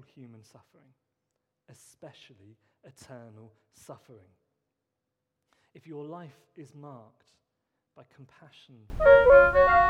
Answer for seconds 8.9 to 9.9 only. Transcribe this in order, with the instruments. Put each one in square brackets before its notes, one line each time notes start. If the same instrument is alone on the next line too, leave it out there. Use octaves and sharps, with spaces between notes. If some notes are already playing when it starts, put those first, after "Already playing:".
[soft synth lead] D#5
[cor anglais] A#4 [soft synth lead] C#5
[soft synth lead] B4
[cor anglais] F4 [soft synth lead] C#5
[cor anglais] F#4 [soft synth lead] C#5
[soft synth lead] F5